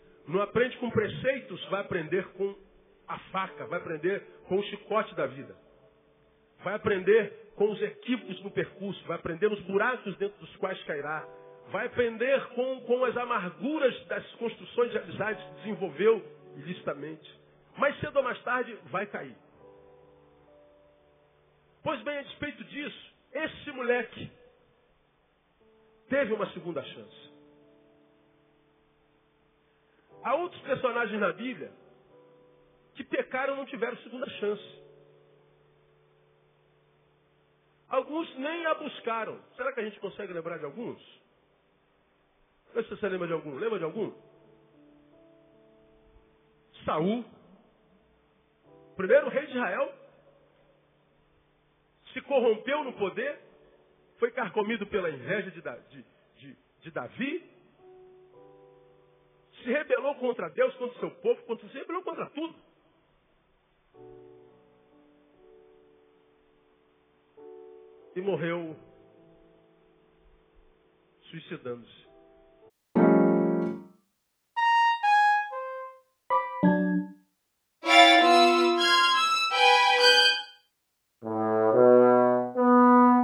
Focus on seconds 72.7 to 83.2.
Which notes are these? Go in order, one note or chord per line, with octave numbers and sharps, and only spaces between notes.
F3 G3 A3 C#4 D#4
A#5
G#5
C5
C5 B5 D6
F#3 D4 A5 G#6
E4 C#5 F5 G5 A6
B3 F4 E6
C6 F6 G#6
E6
B4 G5 G#5
G#5 F#6 G6
A2
B2
B3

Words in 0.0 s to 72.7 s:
Não aprende com preceitos, vai aprender com a faca, vai aprender com o chicote da vida. Vai aprender com os equívocos no percurso, vai aprender nos buracos dentro dos quais cairá. Vai aprender com, com as amarguras das construções de amizades que desenvolveu ilicitamente. Mais cedo ou mais tarde vai cair. Pois bem, a despeito disso, esse moleque teve uma segunda chance. Há outros personagens na Bíblia que pecaram e não tiveram segunda chance. Alguns nem a buscaram. Será que a gente consegue lembrar de alguns? Vê se você lembra de algum. Lembra de algum? Saul, primeiro rei de Israel, se corrompeu no poder, foi carcomido pela inveja de, de, de, de Davi, se rebelou contra Deus, contra o seu povo, contra, se rebelou contra tudo. E morreu suicidando-se.